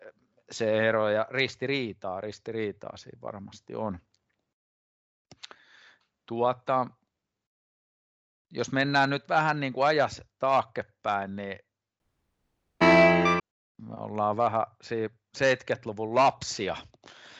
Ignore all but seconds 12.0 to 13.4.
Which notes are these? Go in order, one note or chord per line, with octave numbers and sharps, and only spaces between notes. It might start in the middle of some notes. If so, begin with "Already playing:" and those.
F2 E4
D6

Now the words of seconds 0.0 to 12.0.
se ero ja ristiriitaa, ristiriitaa siinä varmasti on. Tuota, jos mennään nyt vähän niin kuin ajas taakkepäin, niin